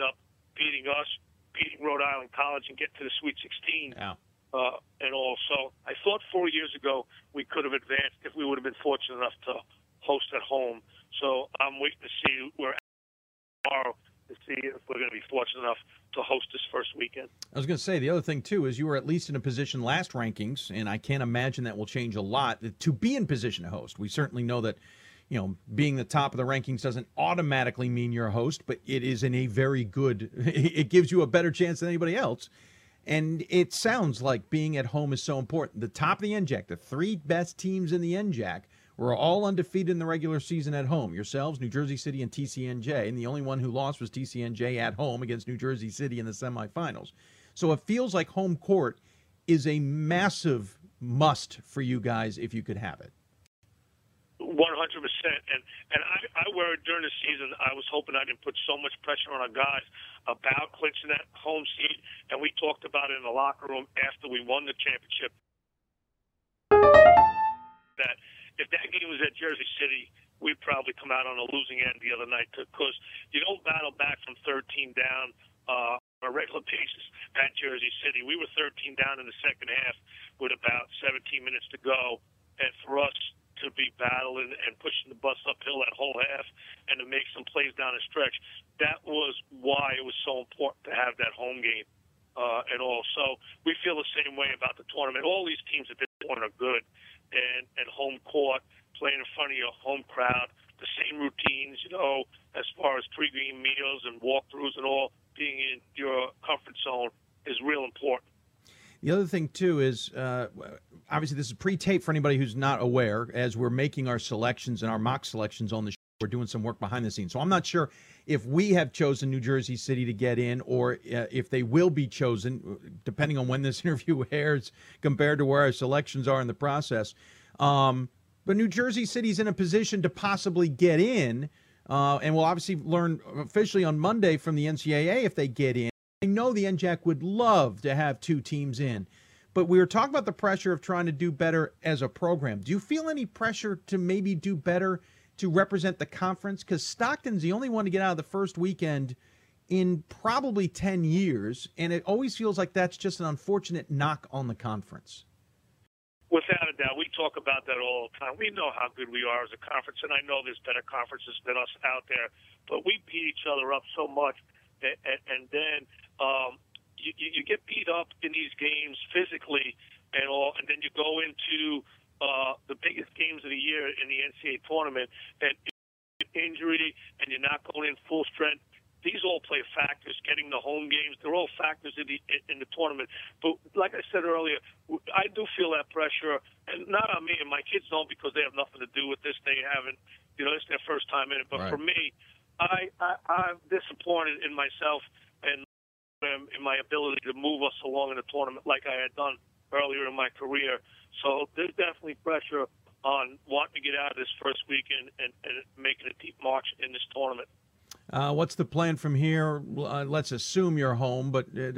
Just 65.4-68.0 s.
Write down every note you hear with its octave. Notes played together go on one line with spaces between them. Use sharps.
G#4
D5
D#5
F5
A5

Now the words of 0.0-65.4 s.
up beating us, beating Rhode Island College, and get to the Sweet 16. Yeah. Uh, and all. So I thought four years ago we could have advanced if we would have been fortunate enough to host at home. So I'm waiting to see where tomorrow to see if we're going to be fortunate enough to host this first weekend. I was going to say the other thing too is you were at least in a position last rankings, and I can't imagine that will change a lot to be in position to host. We certainly know that. You know, being the top of the rankings doesn't automatically mean you're a host, but it is in a very good. It gives you a better chance than anybody else. And it sounds like being at home is so important. The top of the NJAC, the three best teams in the NJAC, were all undefeated in the regular season at home. Yourselves, New Jersey City, and TCNJ. And the only one who lost was TCNJ at home against New Jersey City in the semifinals. So it feels like home court is a massive must for you guys if you could have it. One hundred percent, and and I, I worried during the season. I was hoping I didn't put so much pressure on our guys about clinching that home seat, and we talked about it in the locker room after we won the championship.